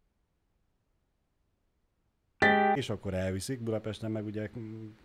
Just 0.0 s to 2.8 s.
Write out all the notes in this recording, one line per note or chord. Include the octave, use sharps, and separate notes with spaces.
G#3 G4 A6 B6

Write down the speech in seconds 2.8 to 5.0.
és akkor elviszik. Budapesten meg ugye mm,